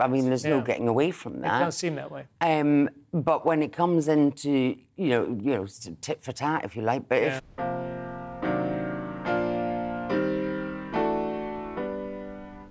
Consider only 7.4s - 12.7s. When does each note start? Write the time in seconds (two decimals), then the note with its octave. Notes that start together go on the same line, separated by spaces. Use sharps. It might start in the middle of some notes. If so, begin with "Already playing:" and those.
7.58 C3 F3 A#3
8.42 C3 D#3 F#3 A#3 D4
9.25 A#2 F3 A#3 D4 F4
10.09 D#3 G3 C4
10.93 E3 A3 D4 F#4 A4
11.77 G3 B3 D4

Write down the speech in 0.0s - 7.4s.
I mean, there's no getting away from that. It does seem that way. Um, but when it comes into you know you know tit for tat, if you like, but Yeah.